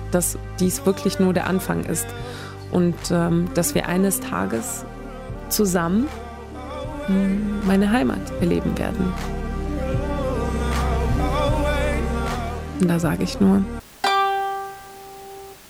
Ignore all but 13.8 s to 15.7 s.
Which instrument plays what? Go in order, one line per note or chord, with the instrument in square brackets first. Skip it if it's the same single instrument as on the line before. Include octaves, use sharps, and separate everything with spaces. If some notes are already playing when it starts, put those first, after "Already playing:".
[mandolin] G4 D6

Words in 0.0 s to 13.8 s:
dass dies wirklich nur der Anfang ist. Und ähm, dass wir eines Tages zusammen mh, meine Heimat erleben werden. Und da sage ich nur,